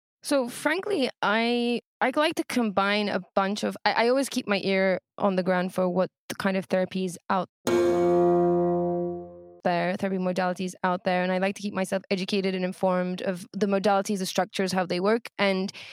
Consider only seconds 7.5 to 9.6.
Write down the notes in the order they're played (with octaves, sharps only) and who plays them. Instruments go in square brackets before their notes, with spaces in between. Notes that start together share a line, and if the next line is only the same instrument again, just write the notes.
[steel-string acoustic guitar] F2 [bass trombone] F3